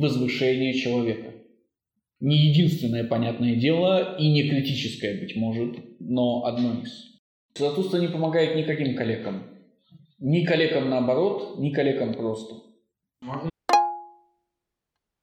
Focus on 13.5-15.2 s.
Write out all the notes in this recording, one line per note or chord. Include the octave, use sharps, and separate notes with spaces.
F4 G#5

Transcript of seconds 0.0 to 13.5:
возвышения человека. Не единственное понятное дело и не критическое, быть может, но одно из. Златуста не помогает никаким коллегам. Ни коллегам наоборот, ни коллегам просто. Можно